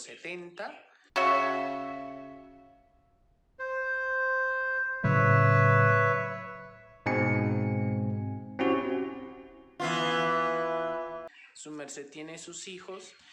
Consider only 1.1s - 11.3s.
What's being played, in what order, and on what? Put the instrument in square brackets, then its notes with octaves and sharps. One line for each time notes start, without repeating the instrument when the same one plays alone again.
[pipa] C#3 F#4 E5
[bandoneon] C5
[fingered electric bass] A2 C#3 F#3 [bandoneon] B4 C#5 E5
[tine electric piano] G#2 B2 G#3 C4 G#5 C#7
C4 C#4 E4 F#4 G4
[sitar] E3 B3 F4